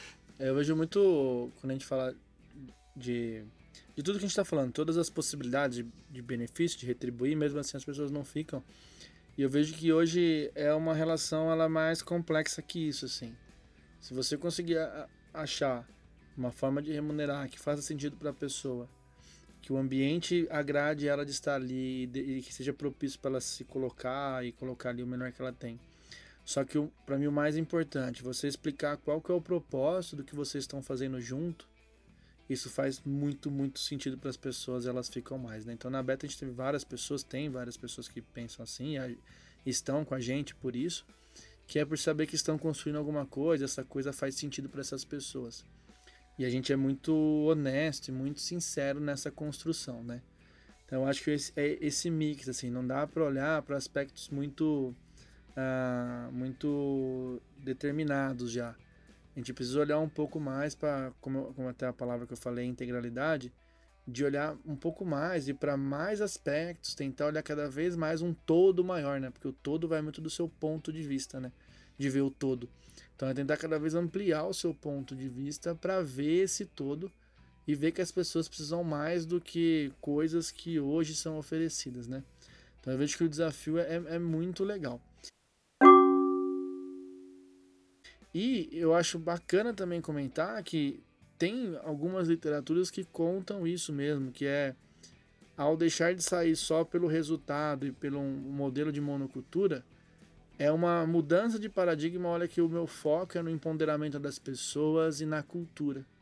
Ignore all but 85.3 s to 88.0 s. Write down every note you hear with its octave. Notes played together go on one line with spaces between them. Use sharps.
C#4 F#4 D6